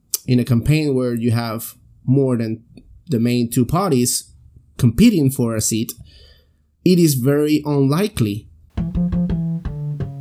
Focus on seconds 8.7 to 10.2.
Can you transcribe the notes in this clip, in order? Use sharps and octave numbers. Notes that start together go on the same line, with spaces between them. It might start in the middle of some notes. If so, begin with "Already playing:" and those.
E3
F3
F3
E3
D3
C#3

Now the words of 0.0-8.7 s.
in a campaign where you have more than the main two parties competing for a seat, it is very unlikely